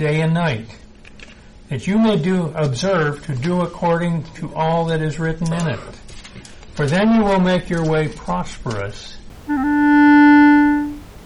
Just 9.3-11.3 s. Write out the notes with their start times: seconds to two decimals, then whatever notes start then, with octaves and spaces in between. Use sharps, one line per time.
9.49 D4
9.57 C4
9.64 D4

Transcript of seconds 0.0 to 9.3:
day and night, that you may do, observe to do according to all that is written in it. For then you will make your way prosperous,